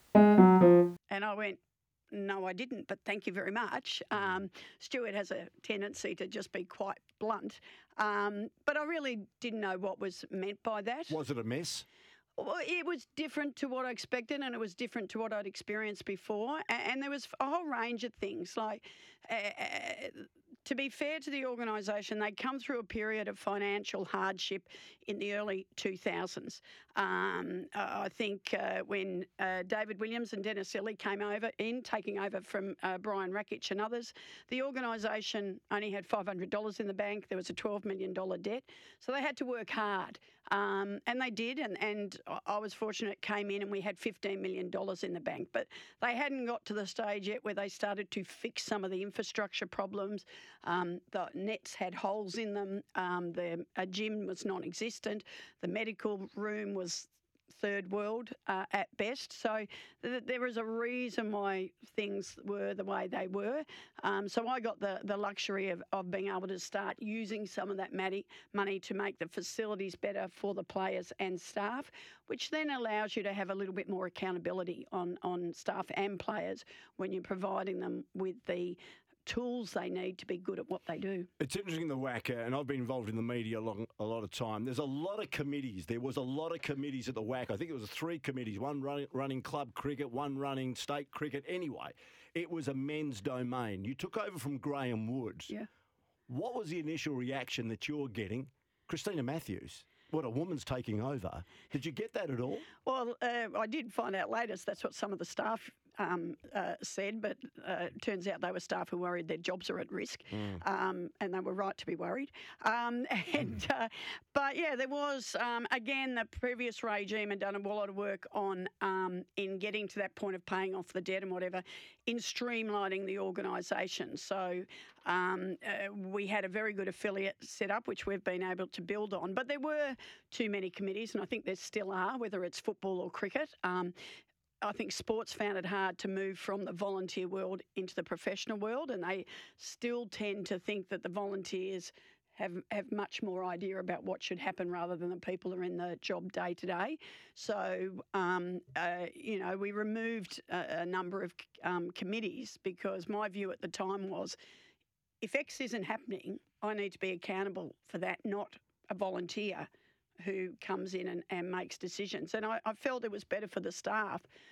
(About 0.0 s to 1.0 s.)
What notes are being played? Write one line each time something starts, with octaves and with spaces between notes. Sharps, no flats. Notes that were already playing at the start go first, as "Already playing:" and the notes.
G#3
F#3
F3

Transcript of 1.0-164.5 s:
And I went, no, I didn't, but thank you very much. Mm. Um, Stuart has a tendency to just be quite blunt, um, but I really didn't know what was meant by that. Was it a mess? It was different to what I expected, and it was different to what I'd experienced before. And, there was a whole range of things. Like, uh, to be fair to the organisation, they'd come through a period of financial hardship in the early 2000s. Um, I think uh, when uh, David Williams and Dennis Lillee came over in, taking over from uh, Brian Rakich and others, the organisation only had $500 in the bank. There was a $12 million debt. So they had to work hard. Um, and they did. And, and I was fortunate, came in and we had $15 million in the bank. But they hadn't got to the stage yet where they started to fix some of the infrastructure problems. Um, the nets had holes in them. Um, the a gym was non-existent. The medical room was third world uh, at best. So th- there was a reason why things were the way they were. Um, so I got the, the luxury of, of being able to start using some of that money to make the facilities better for the players and staff, which then allows you to have a little bit more accountability on, on staff and players when you're providing them with the tools they need to be good at what they do. It's interesting, the WACA, and I've been involved in the media a, long, a lot of time. There's a lot of committees. There was a lot of committees at the WACA. I think it was three committees one running, running club cricket, one running state cricket. Anyway, it was a men's domain. You took over from Graham Woods. Yeah. What was the initial reaction that you were getting? Christina Matthews what a woman's taking over. Did you get that at all? Well, uh, I did find out later. So that's what some of the staff um, uh, said, but uh, turns out they were staff who worried their jobs are at risk, um, and they were right to be worried. Um, and uh, but yeah, there was um, again the previous regime had done a lot of work on um, in getting to that point of paying off the debt and whatever, in streamlining the organisation. So um, uh, we had a very good affiliate set up, which we've been able to build on. But there were too many committees, and I think there still are, whether it's football or cricket. I think sports found it hard to move from the volunteer world into the professional world, and they still tend to think that the volunteers have, have much more idea about what should happen rather than the people who are in the job day to day. So, um, uh, you know, we removed a, a number of um, committees because my view at the time was if X isn't happening, I need to be accountable for that, not a volunteer who comes in and, and makes decisions. And I, I felt it was better for the staff